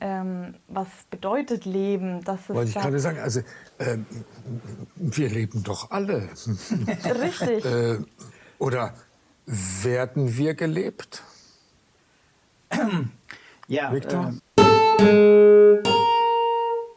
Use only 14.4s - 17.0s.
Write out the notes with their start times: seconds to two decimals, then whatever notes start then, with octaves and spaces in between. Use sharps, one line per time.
14.58 A4
14.99 G#3
15.85 A#4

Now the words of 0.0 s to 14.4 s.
Ähm, was bedeutet Leben? Das ist Wollte ich gerade sagen, also ähm, wir leben doch alle. Richtig. äh, oder werden wir gelebt? Ja, Victor?